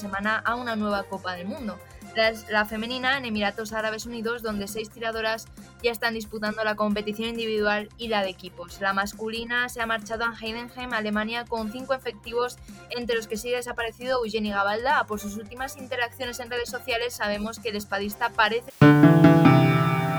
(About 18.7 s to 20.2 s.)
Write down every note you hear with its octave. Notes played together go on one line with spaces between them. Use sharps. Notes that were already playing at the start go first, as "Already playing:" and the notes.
D3
E3
E3
C3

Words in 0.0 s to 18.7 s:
semana a una nueva Copa del Mundo. La, femenina en Emiratos Árabes Unidos, donde seis tiradoras ya están disputando la competición individual y la de equipos. La masculina se ha marchado a Heidenheim, Alemania, con cinco efectivos, entre los que sigue desaparecido Eugeni Gabalda. Por sus últimas interacciones en redes sociales sabemos que el espadista parece